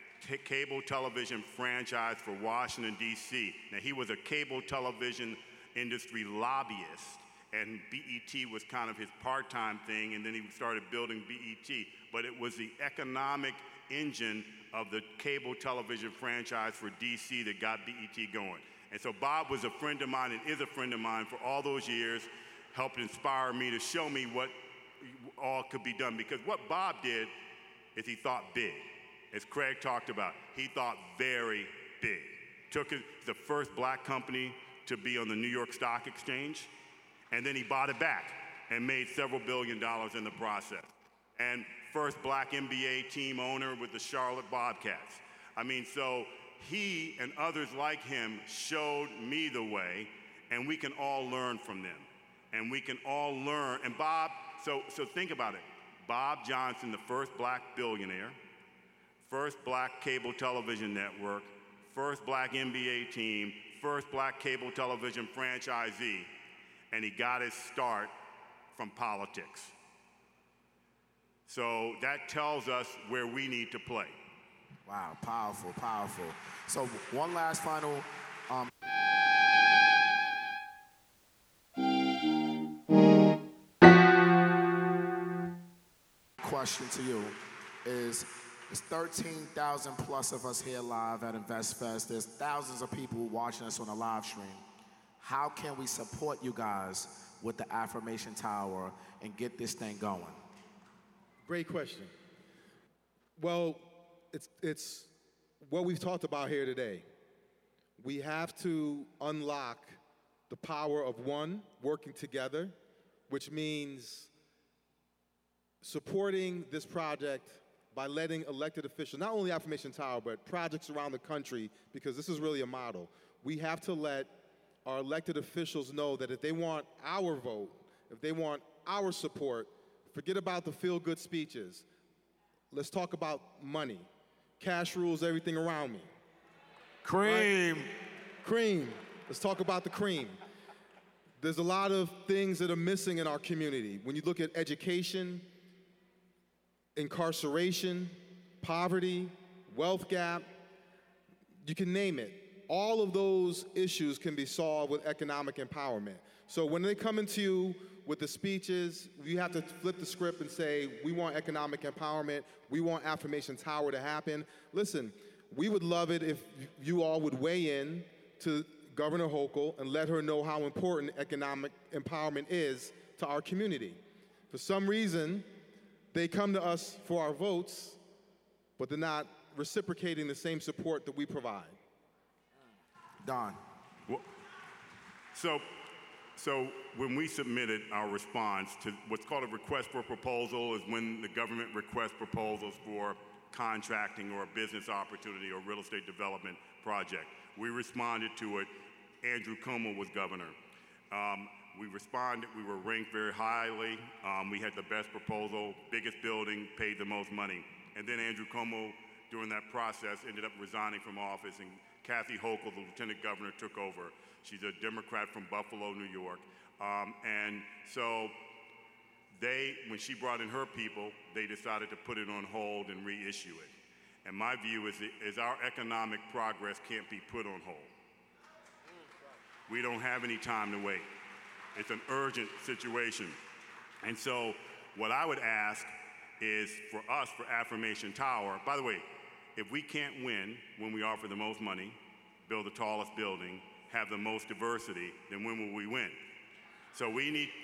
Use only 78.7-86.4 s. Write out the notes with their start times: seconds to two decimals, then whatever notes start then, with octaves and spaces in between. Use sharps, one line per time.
78.88 G5 G#5
81.77 C2 F5 G5
82.22 D#2 D#4
82.90 D#2 D#3 G3 A3 G#4 A#4
83.82 F3 F#4 B6